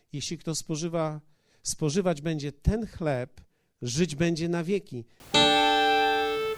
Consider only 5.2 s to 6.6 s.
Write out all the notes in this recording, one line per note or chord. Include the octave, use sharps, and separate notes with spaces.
D4 A4 G5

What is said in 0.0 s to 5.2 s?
Jeśli kto spożywa, spożywać będzie ten chleb, żyć będzie na wieki.